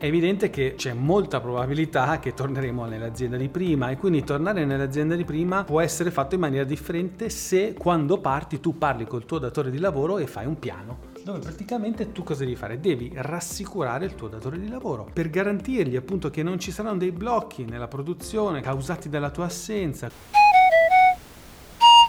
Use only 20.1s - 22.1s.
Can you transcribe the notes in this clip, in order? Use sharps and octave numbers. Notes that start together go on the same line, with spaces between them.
G#5
F#5
E5
F#5
A#5